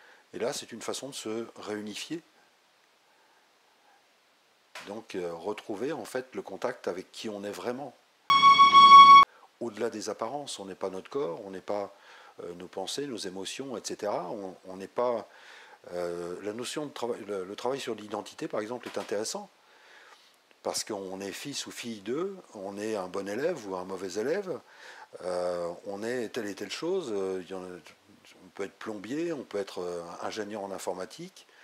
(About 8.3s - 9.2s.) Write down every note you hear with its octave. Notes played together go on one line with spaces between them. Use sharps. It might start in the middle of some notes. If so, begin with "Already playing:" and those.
Already playing: C#6
C#6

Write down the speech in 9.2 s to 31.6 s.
Au-delà des apparences, on n'est pas notre corps, on n'est pas euh, nos pensées, nos émotions, etc. On n'est pas euh, la notion de travail, le, travail sur l'identité, par exemple, est intéressant parce qu'on est fils ou fille d'eux, on est un bon élève ou un mauvais élève, on est telle et telle chose. Il y en a, on peut être plombier, on peut être euh, ingénieur en informatique.